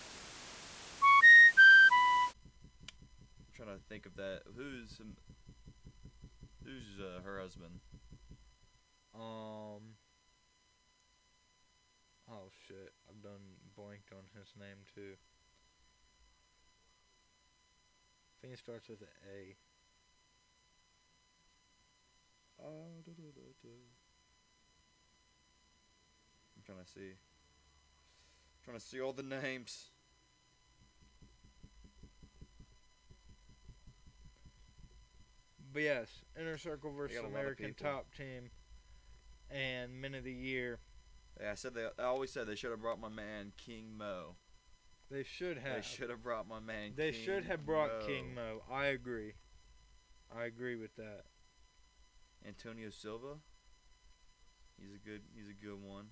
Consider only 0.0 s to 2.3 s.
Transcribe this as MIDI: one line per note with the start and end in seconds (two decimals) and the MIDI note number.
1.02 1.20 85
1.22 1.47 94
1.57 1.88 91
1.91 2.24 83